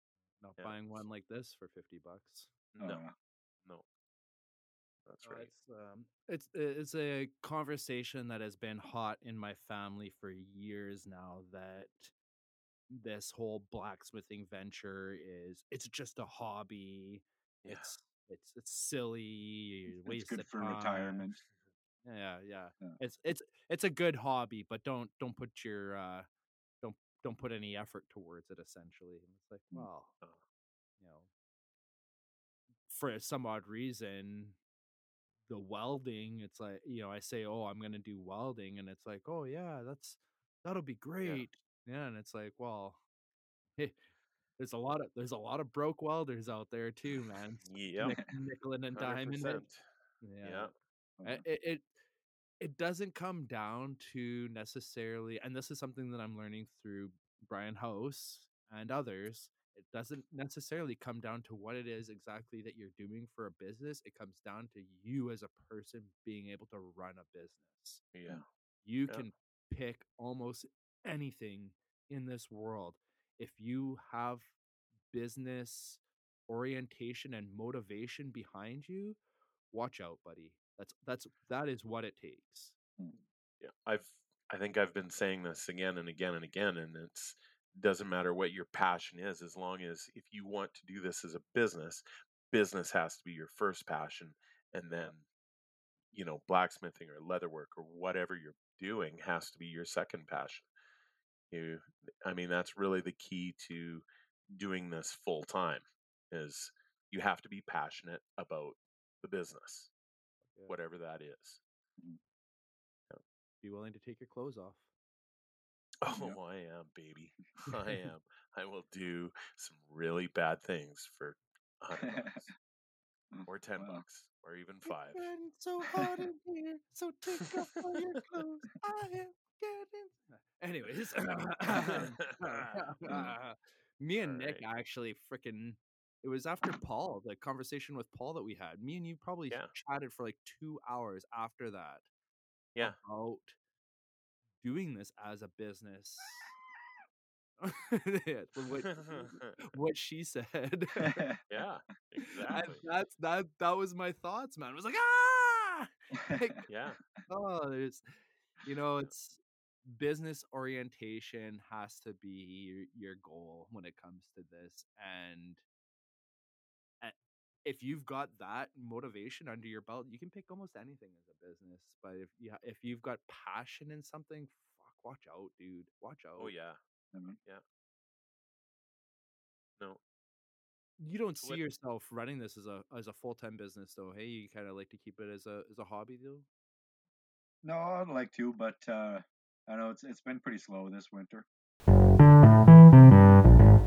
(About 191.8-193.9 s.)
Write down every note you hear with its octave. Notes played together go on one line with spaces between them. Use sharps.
F#1
D3
A2
E3
C3
G2
A#1
G#1